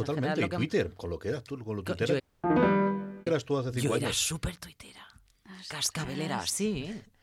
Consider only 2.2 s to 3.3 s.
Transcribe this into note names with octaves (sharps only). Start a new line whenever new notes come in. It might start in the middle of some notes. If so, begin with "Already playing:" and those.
F3
D#3
B3
G3